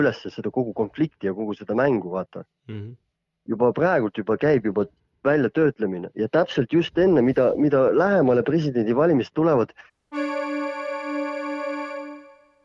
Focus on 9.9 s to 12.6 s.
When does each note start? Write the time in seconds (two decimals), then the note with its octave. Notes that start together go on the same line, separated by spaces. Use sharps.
10.11 D4 C#5 D7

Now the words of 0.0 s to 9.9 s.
üles seda kogu konflikti ja kogu seda mängu, vaata. juba praegult juba käib juba väljatöötlemine ja täpselt just enne, mida, mida lähemale presidendivalimised tulevad,